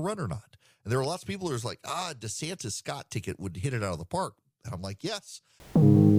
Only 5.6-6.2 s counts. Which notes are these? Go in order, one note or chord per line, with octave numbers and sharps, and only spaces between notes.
D#3
G#2 C#3
D#3